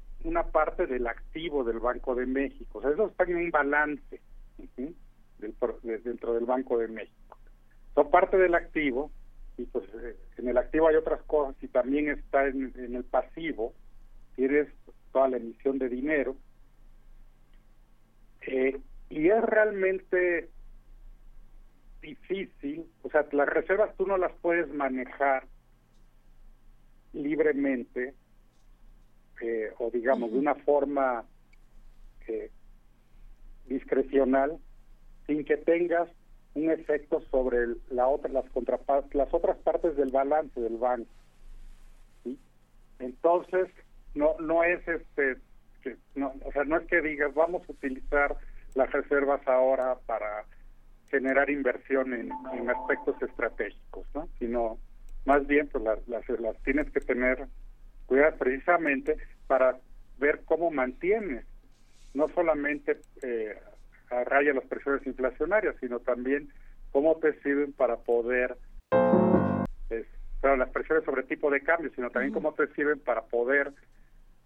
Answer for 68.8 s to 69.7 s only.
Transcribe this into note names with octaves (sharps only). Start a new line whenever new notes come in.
B1 C5
A2 F#3
G1